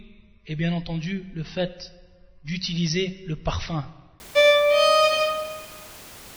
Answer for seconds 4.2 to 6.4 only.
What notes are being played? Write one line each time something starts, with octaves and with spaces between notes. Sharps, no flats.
D5
D#5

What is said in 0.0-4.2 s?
et bien entendu le fait d'utiliser le parfum